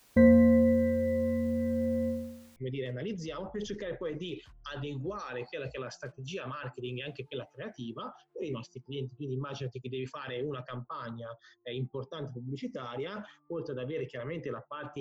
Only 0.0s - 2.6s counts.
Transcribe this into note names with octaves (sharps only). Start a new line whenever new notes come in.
F2 A#3 C5 B6